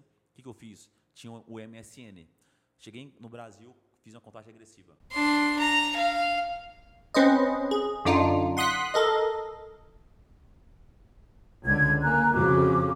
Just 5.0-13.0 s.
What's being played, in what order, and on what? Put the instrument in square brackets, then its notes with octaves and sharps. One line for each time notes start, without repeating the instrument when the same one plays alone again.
[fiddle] D4 C6
A#5
F5
[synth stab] C4 C#4 B4 C5 D#5
G#4
F#2 D3 D4 D#4 F4
F#5 C6 D#6 F#6 B6
A4 A#4 D#5
[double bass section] C#2 D3 [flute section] G#6
[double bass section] A#3 [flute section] G#5 A#5 F#6
[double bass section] F2 C#3 F3 [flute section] F#4 D6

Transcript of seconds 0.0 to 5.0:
O que, que eu fiz? Tinha o MSN. Cheguei no Brasil, fiz uma contagem agressiva.